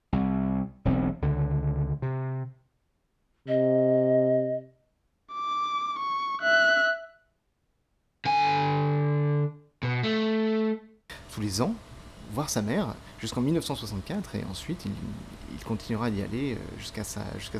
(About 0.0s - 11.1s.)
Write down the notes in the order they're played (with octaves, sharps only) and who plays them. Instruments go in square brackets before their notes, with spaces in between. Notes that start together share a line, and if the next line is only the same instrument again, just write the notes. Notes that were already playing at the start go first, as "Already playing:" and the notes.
[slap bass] C2
E1 B1 C4
C#2 D3
C3
[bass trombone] C3 [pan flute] D#5
[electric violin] D6
C#6
E5 F#6
[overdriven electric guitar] D3 G#5
B2
A3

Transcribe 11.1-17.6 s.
tous les ans, voir sa mère jusqu'en 1964 et ensuite il, continuera d'y aller euh, jusqu'à sa, jusqu'à